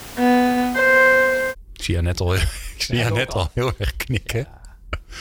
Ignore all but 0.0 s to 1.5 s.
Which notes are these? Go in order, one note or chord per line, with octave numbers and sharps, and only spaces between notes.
B3
C5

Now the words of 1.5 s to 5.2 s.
Ik zie je net al, ik zie je net al heel erg knikken. Ja.